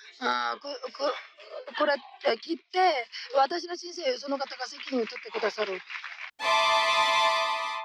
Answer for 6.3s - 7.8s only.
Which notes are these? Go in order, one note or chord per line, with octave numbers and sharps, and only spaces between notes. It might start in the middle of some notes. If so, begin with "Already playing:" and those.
E5 A5 B5 C6 D6 D#6